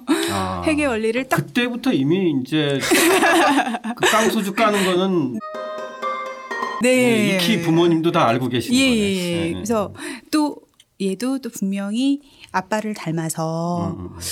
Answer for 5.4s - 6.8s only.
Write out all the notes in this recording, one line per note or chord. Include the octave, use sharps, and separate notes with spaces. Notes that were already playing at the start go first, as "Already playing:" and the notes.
Already playing: D#5
C5
C5
C5 D6
C5
A#4 C6
C6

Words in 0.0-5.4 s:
아. 회계 원리를 딱 그때부터 이미 이제 그 깡소주 까는 거는 네.